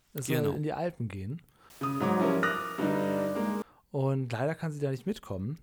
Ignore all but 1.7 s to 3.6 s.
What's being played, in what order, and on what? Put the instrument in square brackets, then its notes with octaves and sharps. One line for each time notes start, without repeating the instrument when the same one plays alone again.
[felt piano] C#3 D#6
G#2 F#3 C#5 D6
F3 G3 C#4 E4 F4 A#4
D6 D#6 F6 F#6 A#6
G2 D3 G3 D4 D#4
G#3 A#3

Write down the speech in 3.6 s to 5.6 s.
Und leider kann sie da nicht mitkommen.